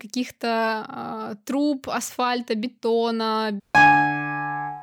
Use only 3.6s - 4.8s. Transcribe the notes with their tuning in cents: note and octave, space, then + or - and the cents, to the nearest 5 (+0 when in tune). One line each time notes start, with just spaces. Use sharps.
D3 +0 G#5 -5